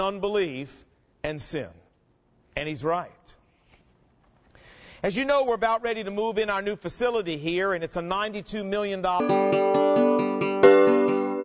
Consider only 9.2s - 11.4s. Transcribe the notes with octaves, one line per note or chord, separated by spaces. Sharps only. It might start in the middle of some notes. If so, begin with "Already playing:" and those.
Already playing: B3 D4 A4
G3
G3
D4
B3
G3
G3
D4 G4 B4
B3
G3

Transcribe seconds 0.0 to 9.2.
unbelief and sin. And he's right. As you know, we're about ready to move in our new facility here, and it's a $92 million